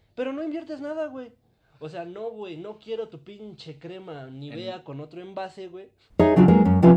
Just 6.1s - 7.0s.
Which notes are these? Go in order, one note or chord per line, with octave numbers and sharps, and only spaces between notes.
D#4 G#4 C#5 D#5 E5
C#3 F#3 D4 F4 F#4
F#3 G#3 A#3 B3 D#4
F#2 C#4
C3 F3 C#4 F4 B4 E5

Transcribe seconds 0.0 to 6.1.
Pero no inviertes nada, güey. O sea, no, güey, no quiero tu pinche crema Nivea En- con otro envase, güey.